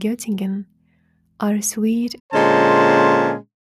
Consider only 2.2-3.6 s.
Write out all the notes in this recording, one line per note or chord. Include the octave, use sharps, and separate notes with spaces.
A#2 D3 G#3 C#4 C5 A5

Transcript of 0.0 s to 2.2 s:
Göttingen are sweet